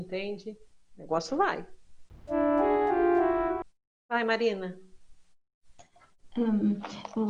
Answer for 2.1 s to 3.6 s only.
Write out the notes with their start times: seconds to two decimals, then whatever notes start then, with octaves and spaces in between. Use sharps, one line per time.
2.29 D4 E4
2.58 F#4 G#4
2.88 F4 G4
3.17 E4 F#4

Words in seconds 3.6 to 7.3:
Vai, Marina. Um,